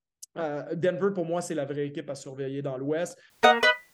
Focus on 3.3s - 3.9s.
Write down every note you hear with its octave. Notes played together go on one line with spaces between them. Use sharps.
A#3 D#5 F#5
B4 D#5